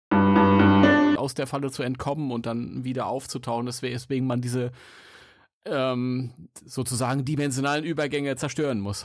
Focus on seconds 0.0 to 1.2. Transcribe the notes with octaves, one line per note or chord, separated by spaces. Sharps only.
G2
G2
G2
D4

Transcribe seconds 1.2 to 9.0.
aus der Falle zu entkommen und dann wieder aufzutauchen. Deswegen man diese ähm, sozusagen dimensionalen Übergänge zerstören muss,